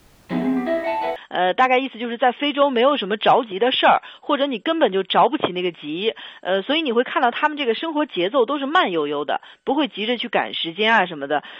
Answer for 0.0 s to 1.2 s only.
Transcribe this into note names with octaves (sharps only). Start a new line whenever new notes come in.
F3 F#3 G#3 A3 B3 D#4
C4 G#4
B3 G4
E4 D#5 E5
F#5 A5
A4 B4 E5 F#5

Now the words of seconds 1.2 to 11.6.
呃，大概意思就是在非洲没有什么着急的事儿，或者你根本就着不起那个急。呃，所以你会看到他们这个生活节奏都是慢悠悠的，不会急着去赶时间啊什么的。